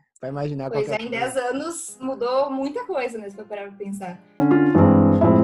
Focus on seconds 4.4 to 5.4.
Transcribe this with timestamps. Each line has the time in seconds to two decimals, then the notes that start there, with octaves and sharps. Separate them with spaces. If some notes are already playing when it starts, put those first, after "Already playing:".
Already playing: D3 C#4
4.51 F4
4.74 G2 E3 G#3 C4
5.21 A2 F3 G#3 C4 E4